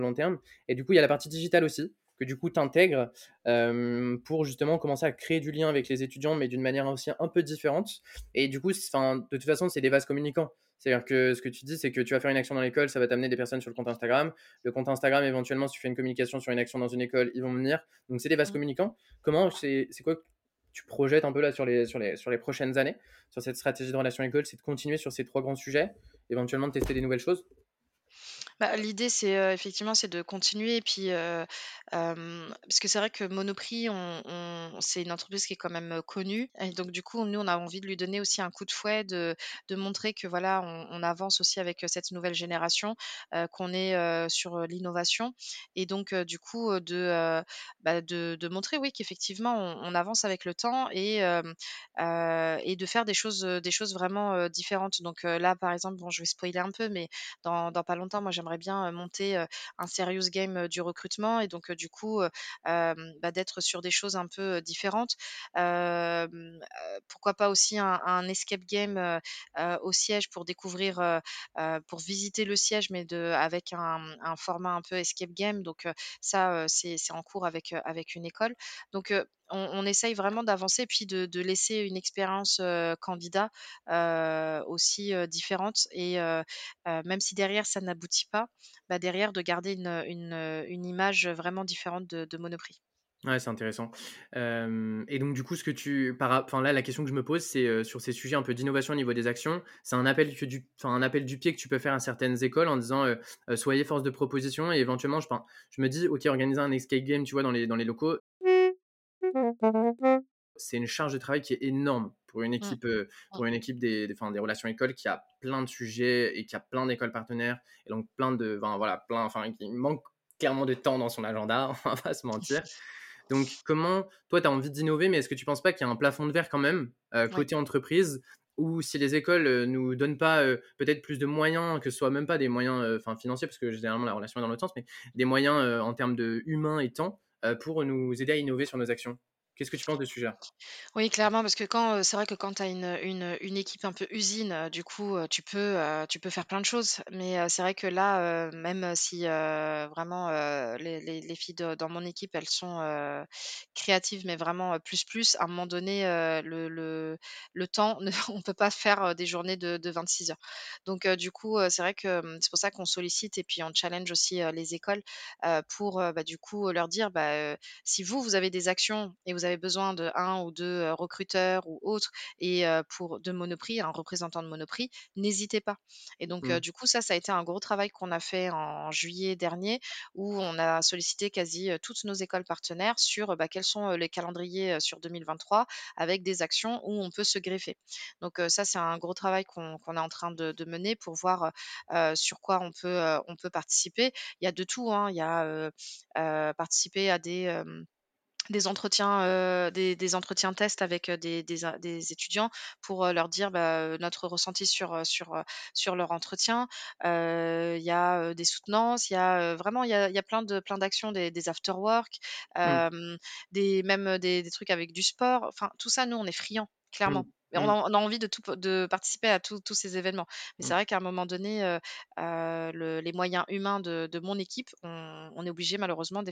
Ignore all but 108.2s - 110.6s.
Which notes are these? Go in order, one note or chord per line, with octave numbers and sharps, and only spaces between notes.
F#4
F#4
C4
A#3
A3
A3
A#3
C4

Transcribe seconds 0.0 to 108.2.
long terme. Et du coup, il y a la partie digitale aussi que du coup tu intègres euh, pour justement commencer à créer du lien avec les étudiants, mais d'une manière aussi un peu différente. Et du coup, enfin, de toute façon, c'est des vases communicants. C'est-à-dire que ce que tu dis, c'est que tu vas faire une action dans l'école, ça va t'amener des personnes sur le compte Instagram. Le compte Instagram, éventuellement, si tu fais une communication sur une action dans une école, ils vont venir. Donc, c'est des vases mmh. communicants. Comment, c'est quoi que tu projettes un peu là sur les, sur les, sur les prochaines années, sur cette stratégie de relation école C'est de continuer sur ces trois grands sujets, éventuellement de tester des nouvelles choses? Bah, l'idée, c'est, heu, effectivement, c'est de continuer puis, heu, parce que c'est vrai que Monoprix, on on c'est une entreprise qui est quand même, connue et donc du coup, nous, on a envie de lui donner aussi un coup de fouet, de montrer que voilà, on avance aussi avec, cette nouvelle génération, qu'on est, sur, l'innovation et donc du coup, de, bah, de montrer, oui, qu'effectivement, on avance avec le temps et de faire des choses, vraiment, différentes. Donc là, par exemple, bon, je vais spoiler un peu, mais dans pas longtemps, moi, j'aimerais bien monter un serious game du recrutement et donc du coup bah, d'être sur des choses un peu différentes. pourquoi pas aussi un, escape game au siège pour découvrir, pour visiter le siège, mais de, avec un, format un peu escape game. Donc ça, c'est en cours avec, avec une école. Donc on, essaye vraiment d'avancer puis de, laisser une expérience candidat aussi différente et même si derrière ça n'aboutit pas, bah, derrière de garder une, image vraiment différente de, de Monoprix. Ouais, c'est intéressant. Euh, et donc, du coup, ce que tu, enfin là, la question que je me pose, c'est euh, sur ces sujets un peu d'innovation au niveau des actions. C'est un appel que du, enfin un appel du pied que tu peux faire à certaines écoles en disant euh, soyez force de proposition et éventuellement, je, je me dis ok, organiser un escape game, tu vois, dans les dans les locaux,